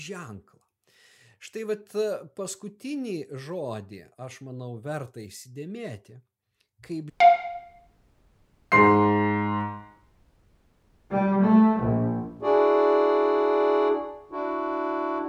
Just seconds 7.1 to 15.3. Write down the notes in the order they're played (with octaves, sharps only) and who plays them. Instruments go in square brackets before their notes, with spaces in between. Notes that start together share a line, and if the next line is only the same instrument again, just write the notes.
[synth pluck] F5
[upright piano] G#2 C6 C7
[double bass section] G3
A3
A#1
[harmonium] D4 E4 F#4 G#4 D5
D4 E4 F#4